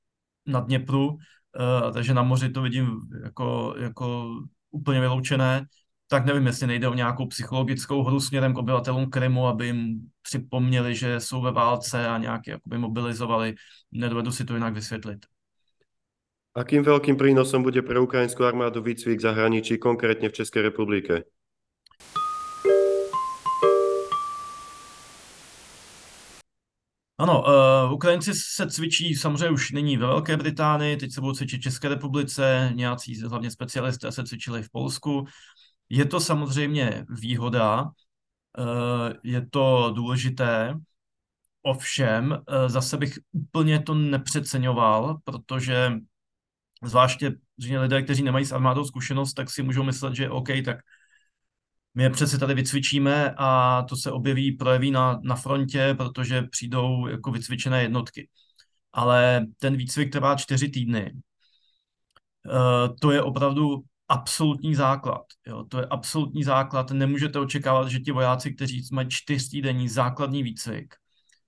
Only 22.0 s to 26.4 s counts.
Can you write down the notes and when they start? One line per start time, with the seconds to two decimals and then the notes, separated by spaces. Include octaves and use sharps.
22.16 D#6
22.65 G4 A#4 D5
23.13 C6
23.46 C6
23.62 G4 A#4 D5 D6
24.12 D6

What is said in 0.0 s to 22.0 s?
na Dněpru, uh, takže na moři to vidím jako, jako úplně vyloučené tak nevím, jestli nejde o nějakou psychologickou hru směrem k obyvatelům Krymu, aby jim připomněli, že jsou ve válce a nějak jakoby mobilizovali. Nedovedu si to jinak vysvětlit. Akým velkým prínosom bude pro ukrajinskou armádu výcvik zahraničí, konkrétně v České republice?